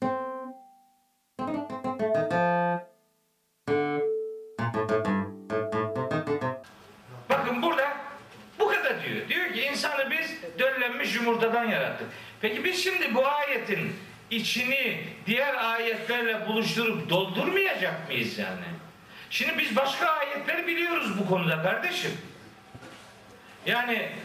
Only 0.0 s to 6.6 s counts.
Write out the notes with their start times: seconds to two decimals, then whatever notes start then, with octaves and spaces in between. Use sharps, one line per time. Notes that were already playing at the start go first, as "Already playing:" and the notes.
0.02 C4
1.39 C4
1.47 D#4
1.54 D4
1.70 C4
1.84 C4
1.99 A3
2.15 D#3
2.31 F3
3.67 D3
4.58 A#2
4.74 A2
4.89 A2
5.05 G2
5.50 A2
5.72 A2
5.95 C3
6.11 D#3
6.27 D3
6.41 C3